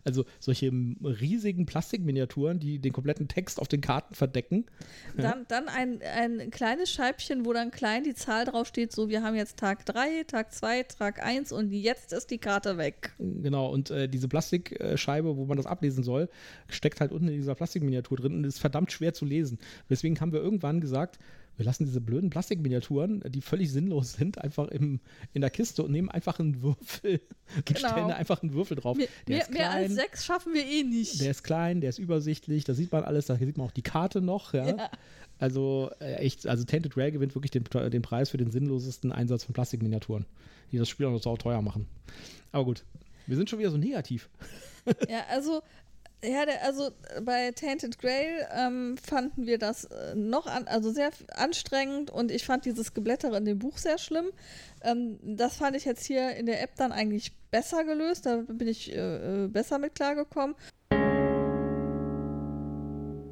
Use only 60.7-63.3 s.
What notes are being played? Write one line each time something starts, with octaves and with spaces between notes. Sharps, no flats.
D2 G#3 C#4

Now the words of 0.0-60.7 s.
Also solche riesigen Plastikminiaturen, die den kompletten Text auf den Karten verdecken. Dann, ja. dann ein, ein kleines Scheibchen, wo dann klein die Zahl draufsteht, so wir haben jetzt Tag 3, Tag 2, Tag 1 und jetzt ist die Karte weg. Genau, und äh, diese Plastikscheibe, wo man das ablesen soll, steckt halt unten in dieser Plastikminiatur drin und ist verdammt schwer zu lesen. Deswegen haben wir irgendwann gesagt, wir lassen diese blöden Plastikminiaturen, die völlig sinnlos sind, einfach im, in der Kiste und nehmen einfach einen Würfel genau. und stellen da einfach einen Würfel drauf. Mehr, mehr, mehr, als sechs schaffen wir eh nicht. Der ist klein, der ist übersichtlich, da sieht man alles, da sieht man auch die Karte noch. Ja? ja. Also äh, echt, also Tainted Grail gewinnt wirklich den, den Preis für den sinnlosesten Einsatz von Plastikminiaturen, die das Spiel auch noch so teuer machen. Aber gut, wir sind schon wieder so negativ. Ja, also Ja, der, also bei Tainted Grail ähm, fanden wir das äh, noch an, also sehr anstrengend und ich fand dieses Geblättere in dem Buch sehr schlimm. Ähm, das fand ich jetzt hier in der App dann eigentlich besser gelöst, da bin ich äh, äh besser mit klargekommen.